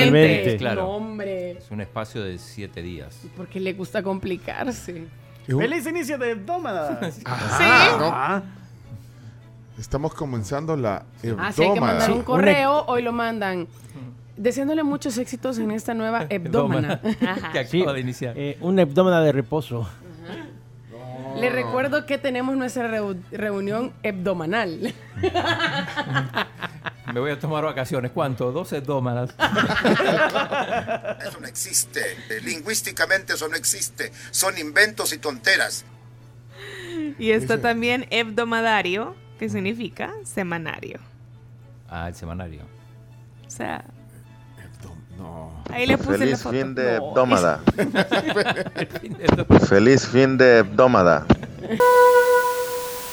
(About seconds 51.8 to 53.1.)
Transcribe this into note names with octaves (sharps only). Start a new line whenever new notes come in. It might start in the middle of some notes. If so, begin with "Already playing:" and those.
Already playing: B4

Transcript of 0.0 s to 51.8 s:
Semanalmente. Claro. No, hombre. Es un espacio de siete días. Porque le gusta complicarse. Feliz inicio de Dómada. Ajá, ¿no? Estamos comenzando la Ah, si hay que mandar un hebdómada. correo, hoy lo mandan. Deseándole muchos éxitos en esta nueva hebdómana. que acaba de iniciar. Eh, una hebdómada de reposo. Le recuerdo que tenemos nuestra reu- reunión hebdomanal. Me voy a tomar vacaciones. ¿Cuánto? 12 dólares. Eso no existe. Eh, Lingüísticamente eso no existe. Son inventos y tonteras. Y está también hebdomadario, que significa semanario. Ah, el semanario. O sea, No. ahí le puse la Feliz foto. fin de No. hebdómada. Feliz fin de hebdómada.